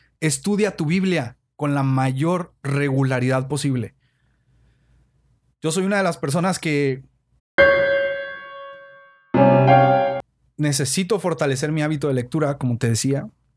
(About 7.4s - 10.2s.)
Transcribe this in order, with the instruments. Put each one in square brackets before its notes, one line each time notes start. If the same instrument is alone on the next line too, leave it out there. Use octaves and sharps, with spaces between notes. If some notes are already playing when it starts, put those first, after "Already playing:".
[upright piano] C#5 G6 C7
C3 G3 C#4
C#5 F5 G5